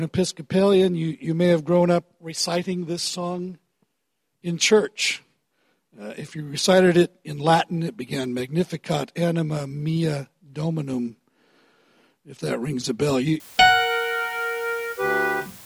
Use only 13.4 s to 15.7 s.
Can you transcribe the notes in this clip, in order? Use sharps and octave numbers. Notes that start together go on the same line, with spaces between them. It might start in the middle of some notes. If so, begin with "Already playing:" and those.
A#4 F#5
D2 G4 B4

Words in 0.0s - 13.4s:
Episcopalian, you, you may have grown up reciting this song in church. Uh, if you recited it in Latin, it began Magnificat anima mea dominum, if that rings a bell. You,